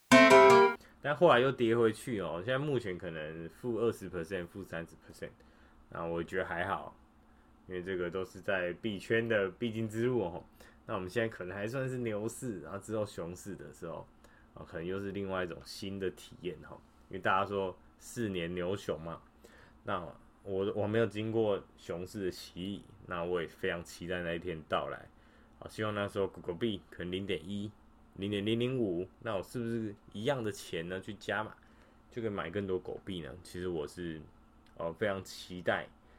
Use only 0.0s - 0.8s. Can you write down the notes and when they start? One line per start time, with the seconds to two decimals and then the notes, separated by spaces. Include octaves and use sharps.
0.12 A3 C4
0.30 G3 A3 C4
0.50 A#3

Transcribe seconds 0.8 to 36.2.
但后来又跌回去哦，现在目前可能负二十 percent、负三十 percent。那我觉得还好，因为这个都是在币圈的必经之路哦。那我们现在可能还算是牛市，然后之后熊市的时候，啊，可能又是另外一种新的体验哈。因为大家说四年牛熊嘛，那我我没有经过熊市的洗礼，那我也非常期待那一天到来。好，希望那时候狗狗币可能零点一、零点零零五，那我是不是一样的钱呢？去加码就可以买更多狗币呢？其实我是。哦，非常期待